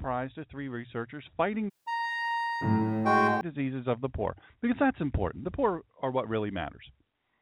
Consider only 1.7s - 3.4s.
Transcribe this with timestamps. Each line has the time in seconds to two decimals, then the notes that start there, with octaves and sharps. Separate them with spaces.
1.87 A#5
2.61 A2
3.05 G#3 F#4 G5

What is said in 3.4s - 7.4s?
diseases of the poor because that's important. The poor are what really matters.